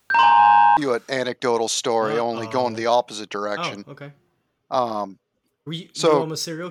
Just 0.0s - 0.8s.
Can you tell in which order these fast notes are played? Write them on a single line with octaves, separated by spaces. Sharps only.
G6 A#5 C6 G#5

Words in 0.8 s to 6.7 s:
you an anecdotal story, only going Uh-oh. the opposite Oh, direction. okay. Um, Were you, So, you almost serial